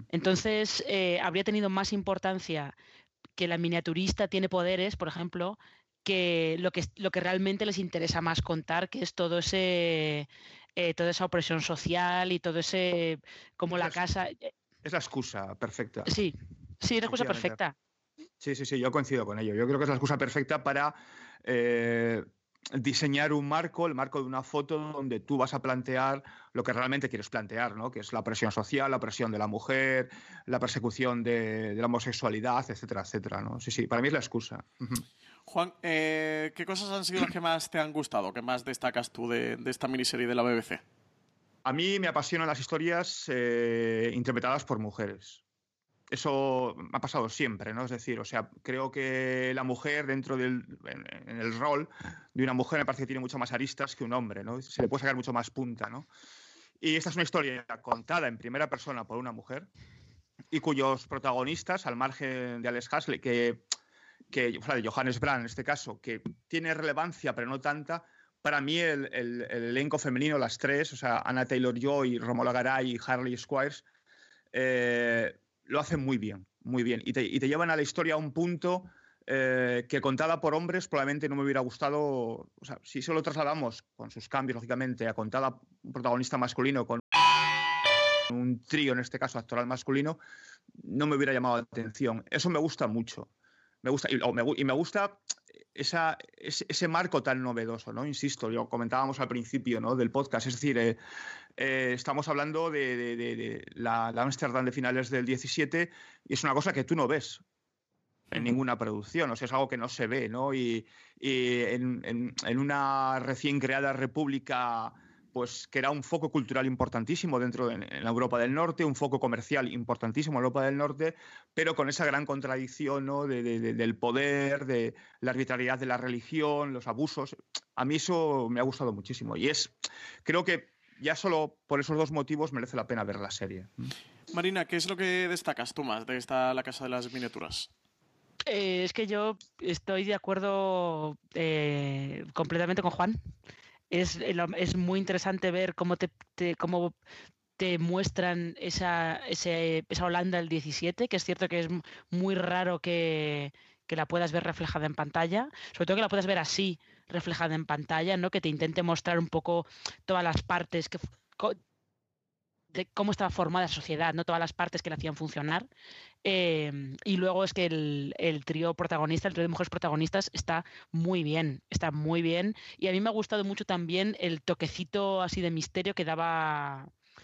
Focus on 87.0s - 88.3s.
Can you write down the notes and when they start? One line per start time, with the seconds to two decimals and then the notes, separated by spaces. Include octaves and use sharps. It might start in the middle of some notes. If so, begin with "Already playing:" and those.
87.14 G#5 B5
87.86 D5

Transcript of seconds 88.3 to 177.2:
un trío, en este caso actoral masculino, no me hubiera llamado la atención. Eso me gusta mucho. Me gusta, y, me, gusta esa, ese, marco tan novedoso, ¿no? Insisto, lo comentábamos al principio ¿no? del podcast, es decir, eh, eh, estamos hablando de, la, Amsterdam de finales del 17 y es una cosa que tú no ves en ninguna producción, o sea, es algo que no se ve, ¿no? Y, en, una recién creada república pues que era un foco cultural importantísimo dentro de la Europa del Norte, un foco comercial importantísimo en Europa del Norte, pero con esa gran contradicción ¿no? del poder, de la arbitrariedad de la religión, los abusos. A mí eso me ha gustado muchísimo y es, creo que ya solo por esos dos motivos merece la pena ver la serie. Marina, ¿qué es lo que destacas tú más de esta La Casa de las Miniaturas? Eh, es que yo estoy de acuerdo eh, completamente con Juan es, es muy interesante ver cómo te, cómo te muestran esa, esa Holanda del 17, que es cierto que es muy raro que, que, la puedas ver reflejada en pantalla, sobre todo que la puedas ver así, reflejada en pantalla, ¿no? que te intente mostrar un poco todas las partes que de cómo estaba formada la sociedad, no todas las partes que la hacían funcionar. Eh, y luego es que el, trío protagonista, el trío de mujeres protagonistas, está muy bien, está muy bien. Y a mí me ha gustado mucho también el toquecito así de misterio que daba